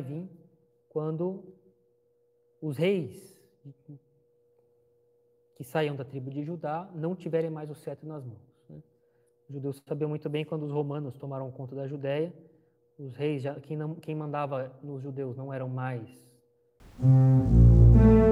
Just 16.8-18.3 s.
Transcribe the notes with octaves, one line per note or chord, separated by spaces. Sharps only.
C3
A#1
A3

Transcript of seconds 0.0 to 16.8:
vir quando os reis que saiam da tribo de Judá não tiverem mais o cetro nas mãos. Né? Os judeus sabiam muito bem quando os romanos tomaram conta da Judéia, os reis, quem, não, quem mandava nos judeus não eram mais